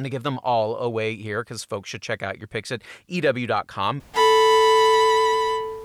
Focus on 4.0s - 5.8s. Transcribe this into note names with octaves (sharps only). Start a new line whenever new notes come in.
A4 B5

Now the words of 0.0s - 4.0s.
to give them all away here because folks should check out your picks at EW.com.